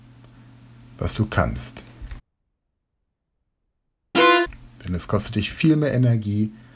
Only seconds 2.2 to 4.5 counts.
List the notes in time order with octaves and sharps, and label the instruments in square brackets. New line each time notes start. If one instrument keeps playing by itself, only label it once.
[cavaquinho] E4 B4 C6 [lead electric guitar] F4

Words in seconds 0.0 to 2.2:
was du kannst.